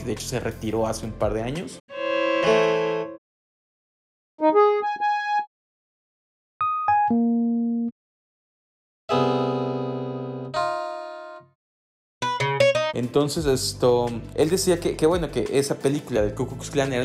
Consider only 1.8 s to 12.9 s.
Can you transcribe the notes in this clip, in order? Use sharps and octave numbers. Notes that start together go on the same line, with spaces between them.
E4 C5 C#5
E3 A3
D#4
G#4
G#5
G#5
D#6
G#5
A#3
C2 B3 G#4 E5
D#4 F4
B4
C#3
C#5
D#4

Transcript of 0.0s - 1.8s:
De hecho, se retiró hace un par de años.